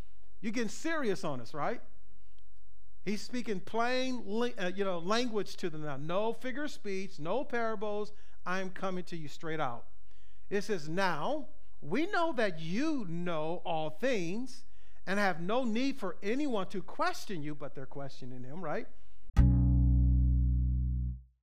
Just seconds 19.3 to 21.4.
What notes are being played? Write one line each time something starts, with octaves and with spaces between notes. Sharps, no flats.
B1 C#4